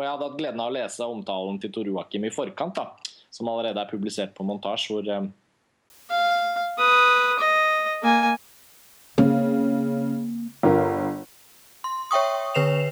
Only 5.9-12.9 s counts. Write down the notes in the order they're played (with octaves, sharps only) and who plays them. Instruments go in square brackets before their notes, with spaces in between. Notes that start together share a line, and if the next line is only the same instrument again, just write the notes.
[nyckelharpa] F5
B4 D#6
D#5
A#3 G#5
[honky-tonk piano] C#3 [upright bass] A#3 C4
[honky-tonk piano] G1 F4 A#4
[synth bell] C6
C#5 E5 G5 C#6 D#6
D3 B4 C#5 C7 E7 F7